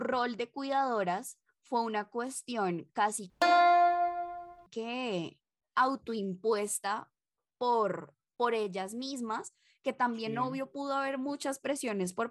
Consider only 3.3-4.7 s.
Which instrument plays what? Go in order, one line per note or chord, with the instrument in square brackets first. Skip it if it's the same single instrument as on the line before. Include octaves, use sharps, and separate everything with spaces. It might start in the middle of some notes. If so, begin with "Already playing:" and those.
[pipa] F4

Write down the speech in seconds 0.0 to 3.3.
rol de cuidadoras fue una cuestión casi